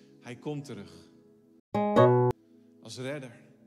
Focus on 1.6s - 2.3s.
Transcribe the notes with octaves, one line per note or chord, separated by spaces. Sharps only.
G#3
B2 C#5 D#5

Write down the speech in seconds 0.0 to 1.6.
Hij komt terug.